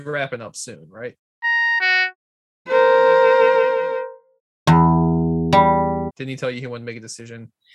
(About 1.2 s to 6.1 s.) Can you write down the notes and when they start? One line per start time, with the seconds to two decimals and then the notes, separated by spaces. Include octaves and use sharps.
1.44 A#5
1.81 F#4
2.68 A#4 C5
4.67 E2
5.53 G3